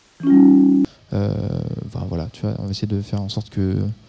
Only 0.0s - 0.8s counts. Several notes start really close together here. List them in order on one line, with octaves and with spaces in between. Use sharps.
E3 C#4 F4 G3 D#4